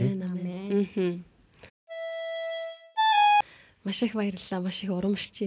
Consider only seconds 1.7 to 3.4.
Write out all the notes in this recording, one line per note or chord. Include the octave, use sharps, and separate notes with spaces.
E5
A5
G#5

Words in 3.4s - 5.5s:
Маш их баярлалаа. Маш их урамшиж